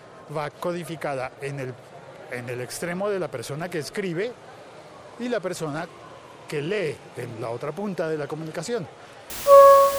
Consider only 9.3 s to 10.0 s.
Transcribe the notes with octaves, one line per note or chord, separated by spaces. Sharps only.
C#5